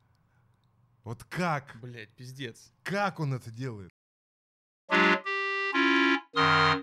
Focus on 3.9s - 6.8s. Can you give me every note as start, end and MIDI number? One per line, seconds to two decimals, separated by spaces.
4.91 5.13 54
4.91 5.13 56
4.91 5.13 62
4.91 5.13 65
4.91 5.13 67
5.25 5.71 67
5.73 6.14 61
5.73 6.14 64
5.73 6.14 65
6.36 6.72 42
6.36 6.72 51
6.36 6.72 84
6.36 6.72 87
6.36 6.72 89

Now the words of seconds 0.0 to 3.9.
Вот как? Блять, пиздец. Как он это делает?